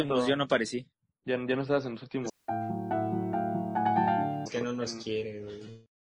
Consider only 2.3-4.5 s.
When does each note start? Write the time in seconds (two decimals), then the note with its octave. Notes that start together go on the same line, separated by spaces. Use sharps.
2.48 A2 F5 G5
2.69 F#3
2.91 A2 E5 F#5
3.12 F#3
3.33 A2 F5 G5
3.54 F#3
3.75 A2 F#5 G#5
3.85 F#5 G#5
3.96 F#3 G5 A5
4.07 F5 G5
4.17 D3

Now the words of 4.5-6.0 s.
Es que no nos en- quiere, güey.